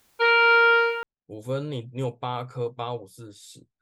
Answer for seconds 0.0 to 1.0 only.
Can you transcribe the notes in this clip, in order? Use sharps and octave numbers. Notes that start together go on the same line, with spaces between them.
A#4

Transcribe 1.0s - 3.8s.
五分你你有八科，八五四十，